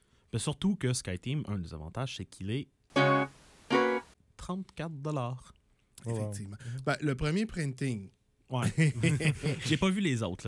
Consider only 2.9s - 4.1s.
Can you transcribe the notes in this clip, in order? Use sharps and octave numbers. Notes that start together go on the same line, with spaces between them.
C#3 G#3 C#4 F#4 C#5
A#3 C#4 F#4 B4